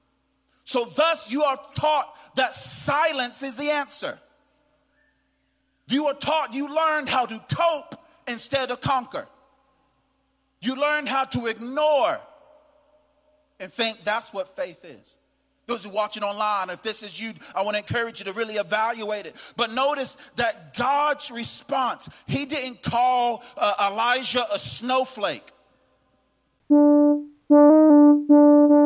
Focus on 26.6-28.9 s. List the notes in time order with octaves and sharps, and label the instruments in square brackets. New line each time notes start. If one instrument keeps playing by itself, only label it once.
[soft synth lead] D4
D4
D#4
D4
D4
D4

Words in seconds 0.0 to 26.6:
So thus you are taught that silence is the answer. You are taught, you learned how to cope instead of conquer. You learned how to ignore and think that's what faith is. Those who are watching online, if this is you, I want to encourage you to really evaluate it. But notice that God's response, He didn't call uh, Elijah a snowflake